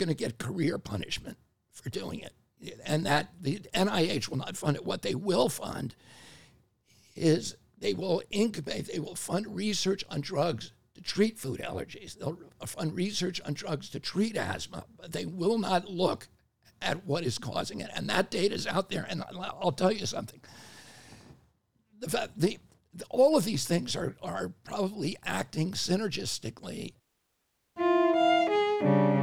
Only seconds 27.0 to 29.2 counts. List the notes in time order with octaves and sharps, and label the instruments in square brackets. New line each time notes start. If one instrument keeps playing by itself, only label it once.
[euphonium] E4 [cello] F4
[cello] F5
G#4
[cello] C#3 G3 [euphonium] D4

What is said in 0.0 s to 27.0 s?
going to get career punishment for doing it. And that the NIH will not fund it. What they will fund is they will incubate, they will fund research on drugs to treat food allergies. They'll fund research on drugs to treat asthma, but they will not look at what is causing it. And that data is out there. And I'll tell you something the fact the, the- all of these things are are probably acting synergistically